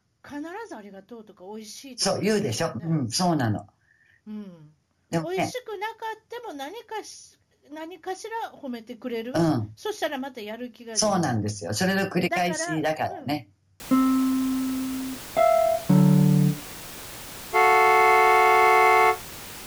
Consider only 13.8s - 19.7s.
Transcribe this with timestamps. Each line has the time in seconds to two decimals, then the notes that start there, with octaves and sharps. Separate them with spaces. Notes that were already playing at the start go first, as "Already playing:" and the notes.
13.91 C4
15.37 E5 F5
15.89 D3 F#3
17.54 F#4 A4 F5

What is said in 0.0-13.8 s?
必ずありがとうとか、美味しいとか、そう、言うでしょ。うん、そうなの。うんでもね美味、しくなかっても何かし何かしら褒めてくれる、うんそしたらまたやる気がそうなんですよ。それの繰り返しだからね。